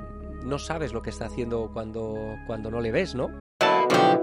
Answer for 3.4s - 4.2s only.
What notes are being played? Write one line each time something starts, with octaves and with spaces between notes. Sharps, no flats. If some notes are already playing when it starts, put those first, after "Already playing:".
B2 D3 F#3 A#3 B3 E4 A5
B1 D3 F3 B3 E4 F#4 G4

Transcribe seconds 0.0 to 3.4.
no sabes lo que está haciendo cuando, cuando no le ves, ¿no?